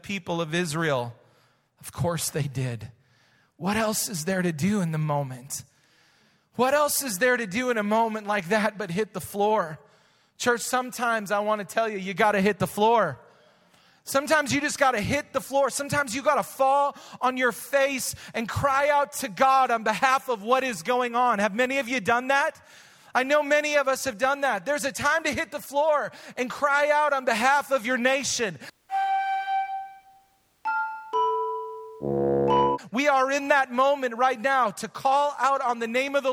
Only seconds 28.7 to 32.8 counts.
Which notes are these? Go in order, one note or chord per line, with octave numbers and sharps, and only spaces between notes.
G5
A5 F6
A4 B5
C#2
A5 B5